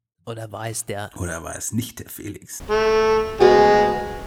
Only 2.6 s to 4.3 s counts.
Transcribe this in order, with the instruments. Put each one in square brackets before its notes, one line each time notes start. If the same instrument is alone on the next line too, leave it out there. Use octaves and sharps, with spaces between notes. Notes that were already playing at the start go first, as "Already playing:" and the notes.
[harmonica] A3
[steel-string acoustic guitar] D2 C#3 F#3 B3 F#4 [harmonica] G#3 G#4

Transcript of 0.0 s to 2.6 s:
oder war es der? Oder war es nicht der Felix?